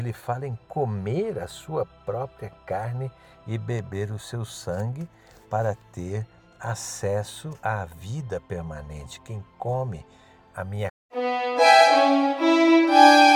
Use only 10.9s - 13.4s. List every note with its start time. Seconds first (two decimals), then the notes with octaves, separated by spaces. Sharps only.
11.14 B3
11.60 E5 G5 G#5
11.92 C#4
12.40 E4
12.88 D4 G5 G#5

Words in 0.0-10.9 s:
ele fala em comer a sua própria carne e beber o seu sangue para ter acesso à vida permanente. Quem come a minha